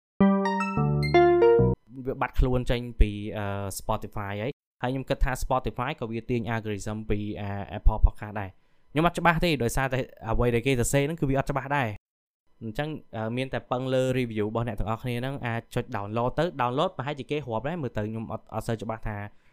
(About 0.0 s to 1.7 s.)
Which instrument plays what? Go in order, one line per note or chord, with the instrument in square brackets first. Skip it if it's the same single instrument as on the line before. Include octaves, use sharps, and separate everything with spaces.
[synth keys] G3
A#5
E6
D2
C7
F4
A#4
B1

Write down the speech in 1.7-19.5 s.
វាបាត់ខ្លួនចេញពី Spotify ហើយហើយខ្ញុំគិតថា Spotify ក៏វាទាញ algorithm ពី Apple Podcast ដែរ ខ្ញុំអត់ច្បាស់ទេដោយសារតែអ្វីដែលគេសរសេរហ្នឹងគឺវាអត់ច្បាស់ដែរអញ្ចឹង មានតែពឹងលើ review របស់អ្នកទាំងអស់គ្នាហ្នឹងអាចចុច download ទៅ download ប្រហែលជាគេរាប់ដែរមើលទៅខ្ញុំអត់អត់សូវច្បាស់ថា